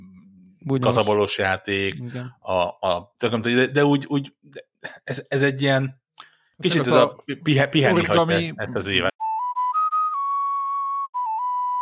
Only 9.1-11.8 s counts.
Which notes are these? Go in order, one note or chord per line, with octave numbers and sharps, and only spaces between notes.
A5
B5
B5
D#6
D#6
D#6
C#6
B5
A5
B5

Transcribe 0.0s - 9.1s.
Bunyós. kazabolos játék, Igen. a, a tököm, de, de úgy, úgy ez, ez egy ilyen kicsit Ez a a pihe, pihenni hagyja ezt az évet.